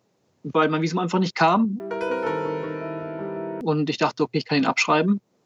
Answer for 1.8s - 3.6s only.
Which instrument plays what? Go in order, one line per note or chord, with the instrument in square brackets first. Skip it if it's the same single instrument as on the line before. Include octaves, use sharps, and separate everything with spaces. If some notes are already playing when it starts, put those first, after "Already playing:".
Already playing: [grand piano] G3 E4
[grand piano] E4 [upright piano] A#4
[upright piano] B4
[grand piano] C4 [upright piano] A#4
[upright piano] A4
[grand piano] D#3 [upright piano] A#4
[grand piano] D#3
D#3
E4
E4
G3
E4